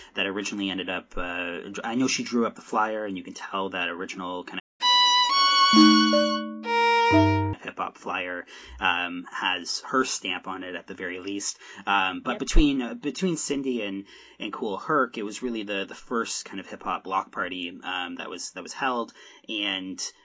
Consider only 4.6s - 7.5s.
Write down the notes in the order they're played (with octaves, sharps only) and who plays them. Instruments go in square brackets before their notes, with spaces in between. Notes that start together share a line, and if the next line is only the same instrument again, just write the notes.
[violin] B5
C#6 F#6
[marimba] A3 D#4
D5
[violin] A#4
[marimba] G2 D#4 E5